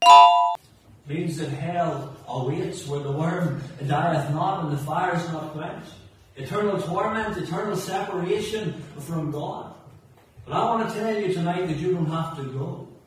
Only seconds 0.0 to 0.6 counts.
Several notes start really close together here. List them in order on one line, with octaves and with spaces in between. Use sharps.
F5 B5 A5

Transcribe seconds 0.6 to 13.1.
It means that hell awaits where the worm dieth not and the fire is not quenched eternal torment, eternal separation from God. But I want to tell you tonight that you don't have to go.